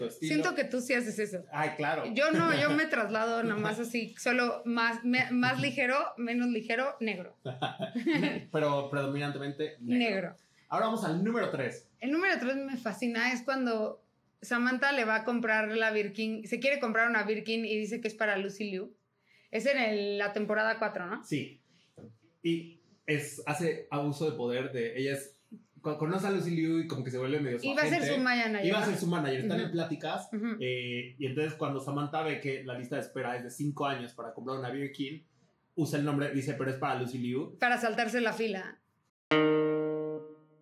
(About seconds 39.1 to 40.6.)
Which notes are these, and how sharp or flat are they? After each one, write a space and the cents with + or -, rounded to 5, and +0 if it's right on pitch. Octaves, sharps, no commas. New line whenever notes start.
D#3 -15 D4 +0